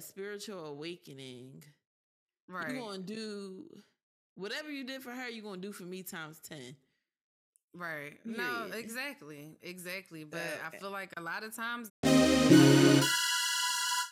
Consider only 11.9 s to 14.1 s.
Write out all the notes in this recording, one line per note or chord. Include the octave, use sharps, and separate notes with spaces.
D#2 C4 D#5
C#3 F3 D#4 F#6
B5 F6 F#6 G#6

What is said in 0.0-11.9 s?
spiritual awakening. right, You gonna do whatever you did for her, you're gonna do for me times ten. right. No, exactly, exactly. But I feel like a lot of times,